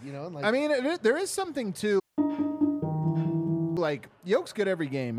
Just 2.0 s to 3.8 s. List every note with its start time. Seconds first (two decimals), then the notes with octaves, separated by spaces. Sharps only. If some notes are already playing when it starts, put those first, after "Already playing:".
2.18 D#4
2.39 D#4
2.61 D#4
2.82 D#3
3.03 E3
3.25 E3
3.47 E3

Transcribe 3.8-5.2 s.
Like Yoke's good every game.